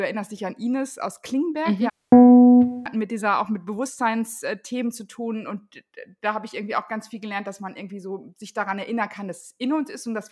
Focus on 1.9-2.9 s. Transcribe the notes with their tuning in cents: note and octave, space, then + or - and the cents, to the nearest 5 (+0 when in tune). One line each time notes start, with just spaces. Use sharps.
B3 -5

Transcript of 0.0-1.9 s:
erinnerst dich an Ines aus Klingenberg. Mhm. Wir